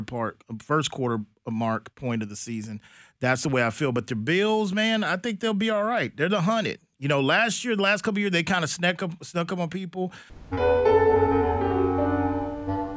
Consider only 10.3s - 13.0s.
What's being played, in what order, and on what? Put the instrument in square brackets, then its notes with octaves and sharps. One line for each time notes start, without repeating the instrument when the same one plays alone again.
[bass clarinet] F#2
[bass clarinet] E2 [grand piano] B4
[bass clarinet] F#2 [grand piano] A4
[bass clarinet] E2
[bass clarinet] F#2 [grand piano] A4
[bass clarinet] F#2
E2
F#2
[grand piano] G4
F#4
D4
[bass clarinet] G2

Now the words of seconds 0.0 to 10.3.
part, first quarter mark point of the season. That's the way I feel. But the Bills, man, I think they'll be all right. They're the hunted. You know, last year, the last couple of years, they kind of snuck up, snuck up on people,